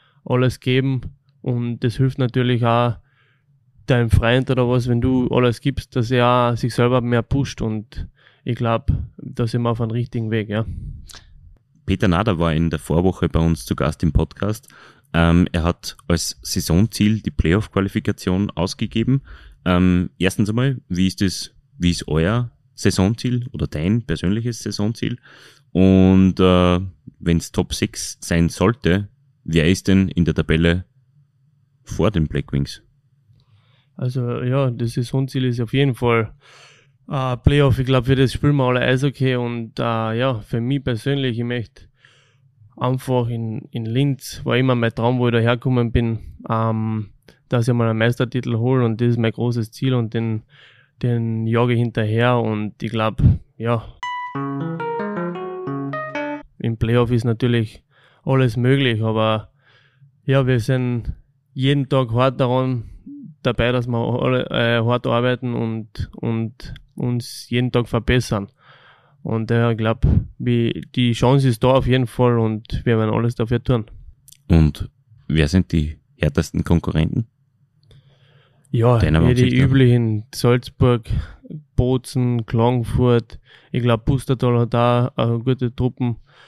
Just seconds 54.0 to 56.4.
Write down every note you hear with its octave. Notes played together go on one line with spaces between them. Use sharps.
B5
C#3
E3
A#4
G#3
F3
F#4
C#3
D#5
D4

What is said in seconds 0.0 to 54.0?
alles geben. Und das hilft natürlich auch deinem Freund oder was, wenn du alles gibst, dass er sich selber mehr pusht. Und ich glaube, da sind wir auf einem richtigen Weg, ja. Peter Nader war in der Vorwoche bei uns zu Gast im Podcast. Ähm, er hat als Saisonziel die Playoff-Qualifikation ausgegeben. Ähm, erstens einmal, wie ist das, wie ist euer Saisonziel oder dein persönliches Saisonziel? Und äh, wenn es Top 6 sein sollte, wer ist denn in der Tabelle vor den Black Wings? Also ja, das Saisonziel ist auf jeden Fall äh, Playoff. Ich glaube, für das spielen wir alle Eishockey und äh, ja, für mich persönlich, ich möchte einfach in, in Linz, war immer mein Traum, wo ich da hergekommen bin, ähm, dass ich mal einen Meistertitel hole und das ist mein großes Ziel und den, den jage ich hinterher und ich glaube, ja,